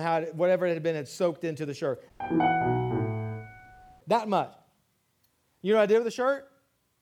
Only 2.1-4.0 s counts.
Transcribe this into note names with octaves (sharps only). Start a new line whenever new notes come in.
G5
E3
F#5
B1
A2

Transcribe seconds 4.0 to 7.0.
That much. You know what I did with the shirt?